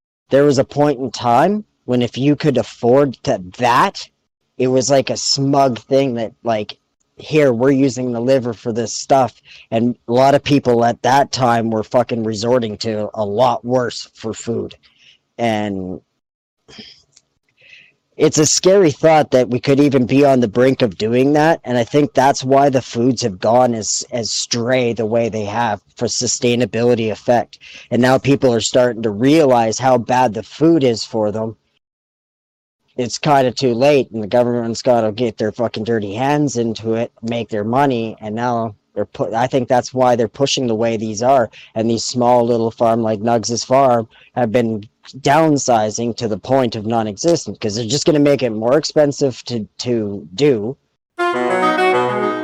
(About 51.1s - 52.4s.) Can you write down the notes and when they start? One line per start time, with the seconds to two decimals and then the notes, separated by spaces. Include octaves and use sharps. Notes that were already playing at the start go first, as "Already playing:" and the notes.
51.19 F4
51.33 B2
51.48 F#3
51.62 D#4
51.77 F#4
51.92 B2
52.08 G#3
52.22 D#4